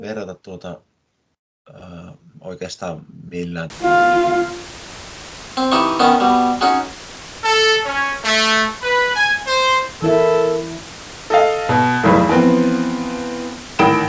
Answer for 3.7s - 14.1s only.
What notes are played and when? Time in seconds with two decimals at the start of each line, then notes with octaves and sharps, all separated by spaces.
3.83 F4 F5
5.57 C4
5.71 E3 D#4 E4 G4 D#5 C#6
6.00 D#3 B3 C#4 D#4
6.20 B2 G3
6.61 C#4 D#4 F#4 G#4
7.43 A4
7.85 C#4
8.24 A3
8.83 B4
9.16 G#5
9.47 C5
10.02 E3 E4 A4 A#4 E5
11.30 A4 D#5 F5
11.69 B2
12.03 F1 B1 E2 B4
12.28 E3 F3 B3 C4
13.79 A1 D#3 G5 B5 D7 E7